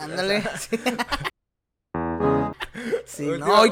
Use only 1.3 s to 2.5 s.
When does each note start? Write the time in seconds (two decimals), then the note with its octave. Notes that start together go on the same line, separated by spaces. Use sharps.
1.94 E2
2.20 E2 C#3 G#3 G#4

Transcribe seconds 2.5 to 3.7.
Sí, Última, no, y.